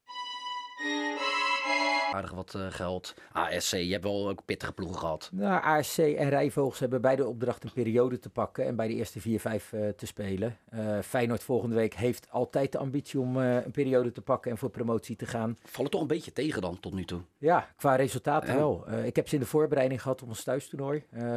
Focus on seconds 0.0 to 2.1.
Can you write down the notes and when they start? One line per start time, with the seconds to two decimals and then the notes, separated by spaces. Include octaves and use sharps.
0.11 B5
0.79 D4 G#4 A#6
1.18 C#5 B5 C6 E6
1.65 D4 C#5 E5 G#5 B5 C7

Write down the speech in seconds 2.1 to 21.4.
aardig wat eh, geld. ASC, je hebt wel ook pittige ploegen gehad. Nou, ASC en Rijvogels hebben beide de opdracht een periode te pakken en bij de eerste 4-5 eh, te spelen. Feyenoord volgende week heeft altijd de ambitie om een periode te pakken en voor promotie te gaan. Vallen toch een beetje tegen dan tot nu toe. Ja, qua resultaten Ja. wel. Ik heb ze in de voorbereiding gehad op ons thuistoernooi.